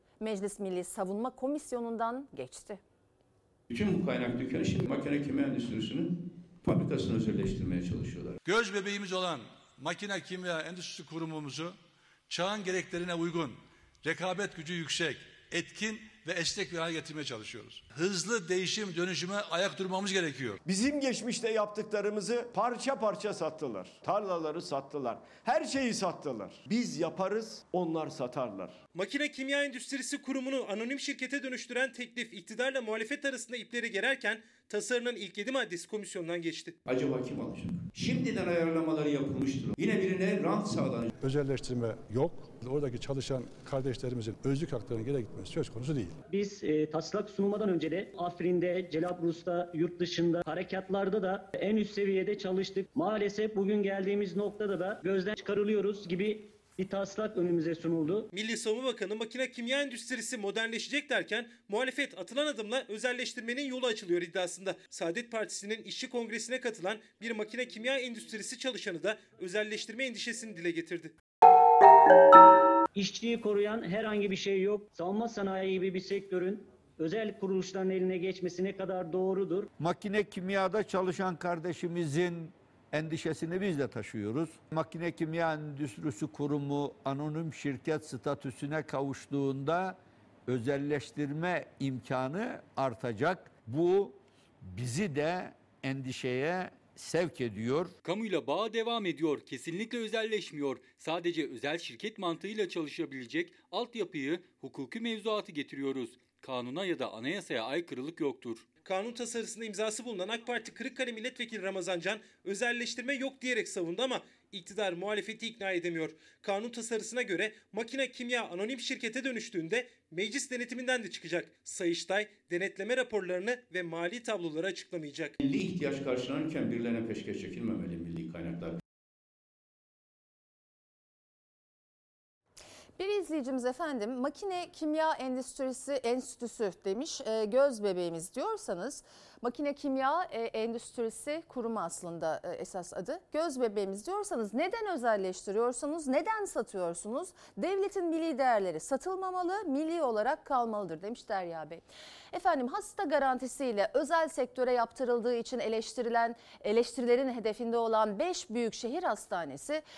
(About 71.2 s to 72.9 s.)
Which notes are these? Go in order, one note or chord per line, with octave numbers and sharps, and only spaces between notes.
A#4 F#5 G5 A5
G4 E5 G5 A#5
D#4 C#5
E4 A#5 E6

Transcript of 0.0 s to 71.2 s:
Meclis Milli Savunma Komisyonu'ndan geçti. Bütün bu kaynak dükkanı şimdi makine kimya endüstrisinin fabrikasını özelleştirmeye çalışıyorlar. Göz bebeğimiz olan makine kimya endüstrisi kurumumuzu çağın gereklerine uygun, rekabet gücü yüksek, etkin ve esnek bir hale getirmeye çalışıyoruz. Hızlı değişim dönüşüme ayak durmamız gerekiyor. Bizim geçmişte yaptıklarımızı parça parça sattılar. Tarlaları sattılar. Her şeyi sattılar. Biz yaparız, onlar satarlar. Makine Kimya Endüstrisi Kurumu'nu anonim şirkete dönüştüren teklif iktidarla muhalefet arasında ipleri gererken tasarının ilk 7 maddesi komisyondan geçti. Acaba kim alacak? Şimdiden ayarlamaları yapılmıştır. Yine birine rant sağlanacak. Özelleştirme yok. Oradaki çalışan kardeşlerimizin özlük haklarının geri gitmesi söz konusu değil. Biz e, taslak sunulmadan önce de Afrin'de, Celabrus'ta, yurt dışında harekatlarda da en üst seviyede çalıştık. Maalesef bugün geldiğimiz noktada da gözden çıkarılıyoruz gibi bir taslak önümüze sunuldu. Milli Savunma Bakanı makine kimya endüstrisi modernleşecek derken muhalefet atılan adımla özelleştirmenin yolu açılıyor iddiasında. Saadet Partisi'nin işçi kongresine katılan bir makine kimya endüstrisi çalışanı da özelleştirme endişesini dile getirdi.